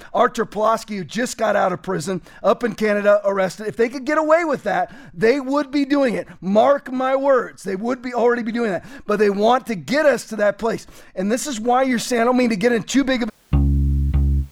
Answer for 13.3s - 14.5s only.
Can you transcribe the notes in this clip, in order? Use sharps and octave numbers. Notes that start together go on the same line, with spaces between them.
C#2
C#2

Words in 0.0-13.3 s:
Artur Pawlowski, who just got out of prison up in Canada, arrested. If they could get away with that, they would be doing it. Mark my my words. They would be already be doing that, but they want to get us to that place. And this is why you're saying, I don't mean to get in too big of